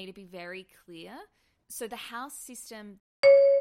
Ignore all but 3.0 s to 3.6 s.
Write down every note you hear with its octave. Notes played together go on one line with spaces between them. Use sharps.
C#5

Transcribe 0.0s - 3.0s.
to be very clear. So, the house system